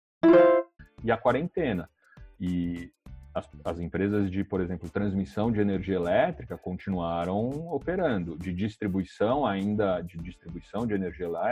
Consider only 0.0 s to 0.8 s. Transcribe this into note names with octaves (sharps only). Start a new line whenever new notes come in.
E4 F4 C5 F5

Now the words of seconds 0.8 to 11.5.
e a quarentena. E as, as, empresas de, por exemplo, transmissão de energia elétrica continuaram operando. De distribuição, ainda de distribuição de energia